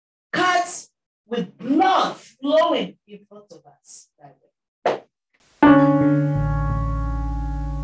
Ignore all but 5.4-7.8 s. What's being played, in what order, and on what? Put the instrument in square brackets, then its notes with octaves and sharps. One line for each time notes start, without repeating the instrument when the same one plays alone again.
[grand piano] D4
[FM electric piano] D3 [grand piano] C#4
[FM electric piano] D3
A1
A1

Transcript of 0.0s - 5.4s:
cats with blood flowing in front of us.